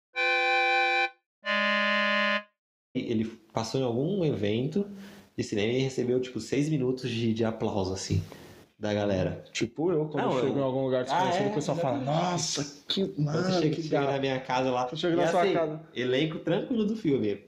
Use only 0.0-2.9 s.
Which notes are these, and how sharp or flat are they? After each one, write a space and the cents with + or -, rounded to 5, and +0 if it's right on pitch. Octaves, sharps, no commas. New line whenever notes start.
F4 +0 B4 +35 G5 +0
G#3 +0 D5 +0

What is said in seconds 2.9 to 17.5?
Ele passou em algum evento de cinema e recebeu, tipo, seis minutos de, de aplauso, assim, da galera. Tipo eu, quando Não, eu chego eu- em algum lugar desconhecido, Ah, é, o pessoal fala, nossa, que mano, que chega da... na minha casa lá. Eu chego e na sua assim, casa. Elenco tranquilo do filme.